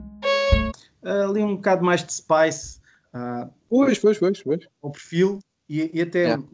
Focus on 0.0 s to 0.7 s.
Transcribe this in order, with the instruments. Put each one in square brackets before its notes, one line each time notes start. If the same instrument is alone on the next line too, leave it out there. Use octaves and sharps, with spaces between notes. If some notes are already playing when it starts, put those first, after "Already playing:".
Already playing: [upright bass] G#3
[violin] C#5
[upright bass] A3